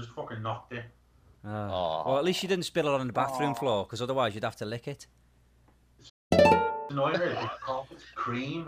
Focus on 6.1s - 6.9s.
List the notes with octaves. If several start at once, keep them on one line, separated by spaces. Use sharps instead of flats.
E5
D5
A5
A#4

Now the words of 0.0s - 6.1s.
just fucking knocked it. Oh. Aw. Well, at least you didn't spill it on the bathroom floor, because otherwise you'd have to lick it. It's